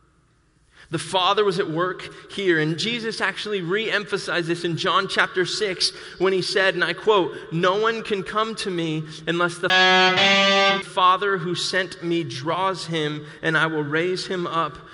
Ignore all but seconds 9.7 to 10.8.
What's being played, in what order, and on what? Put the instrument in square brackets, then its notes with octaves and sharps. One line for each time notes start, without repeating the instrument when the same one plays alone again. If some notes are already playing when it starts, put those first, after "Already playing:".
Already playing: [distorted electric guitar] F#3
G3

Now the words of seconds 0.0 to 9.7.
The Father was at work here, and Jesus actually re emphasized this in John chapter 6 when he said, and I quote, No one can come to me unless the